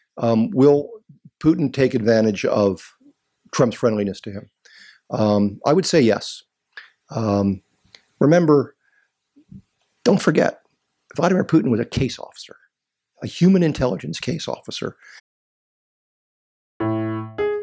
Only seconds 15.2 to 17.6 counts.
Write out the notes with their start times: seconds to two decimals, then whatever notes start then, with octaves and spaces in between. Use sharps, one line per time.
16.80 A2
17.38 G#4